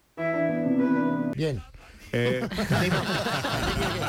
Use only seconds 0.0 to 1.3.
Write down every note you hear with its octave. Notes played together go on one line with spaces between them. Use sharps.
E3 E4
D4
B3
C3
E3 B4
D4
B3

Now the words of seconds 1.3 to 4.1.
Bien. Eh,